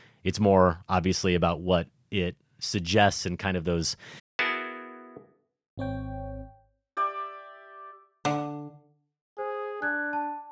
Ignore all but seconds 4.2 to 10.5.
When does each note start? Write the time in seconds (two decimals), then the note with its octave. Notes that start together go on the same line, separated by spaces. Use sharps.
4.39 B3 E4 F#4 G#4 A#4 A5
5.78 G#1 C4 C#5 G5
6.97 G4 D5 E5
8.25 D3
9.38 G#4 C5
9.82 D4 F#6 G#6
10.13 A5